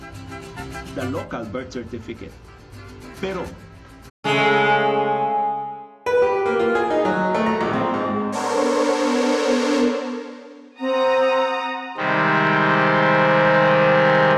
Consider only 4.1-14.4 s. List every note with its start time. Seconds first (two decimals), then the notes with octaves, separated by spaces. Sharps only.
4.24 C#3 G#3 A3
6.06 B4
6.22 G4
6.46 A#3
6.59 F4
6.75 G#4
6.90 D#4
7.05 F#3
7.35 A3
7.46 A#5
7.61 A#1
7.73 C4
7.94 G#2
8.32 B3 D4 A4 A#4 C5 C#5
10.80 C4 F#5 A#5 D#6
11.97 C3 D#3 G3 G#3 C4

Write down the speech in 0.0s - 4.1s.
the local birth certificate. Pero